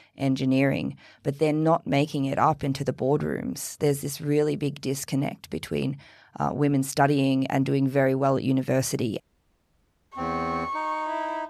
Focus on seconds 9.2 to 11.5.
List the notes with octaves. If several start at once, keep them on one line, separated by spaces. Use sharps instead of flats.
E2 C4 C#6
D#4
E4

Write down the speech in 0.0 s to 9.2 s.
engineering, but they're not making it up into the boardrooms. There's this really big disconnect between uh, women studying and doing very well at university